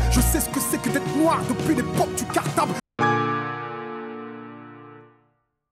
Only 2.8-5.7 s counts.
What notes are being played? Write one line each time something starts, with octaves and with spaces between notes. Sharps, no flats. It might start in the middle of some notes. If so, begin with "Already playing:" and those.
A#2 D3 G#5 D6 G#6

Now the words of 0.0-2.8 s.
Je sais ce que c'est que d'être noir depuis l'époque du cartable.